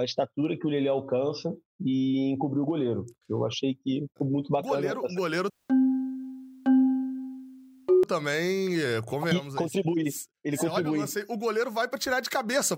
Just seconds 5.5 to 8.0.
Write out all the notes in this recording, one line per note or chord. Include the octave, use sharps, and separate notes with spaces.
C4
C4
F#4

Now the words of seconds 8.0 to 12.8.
também, é, convenhamos. Contribui. Ele contribui. Lance, o goleiro vai para tirar de cabeça,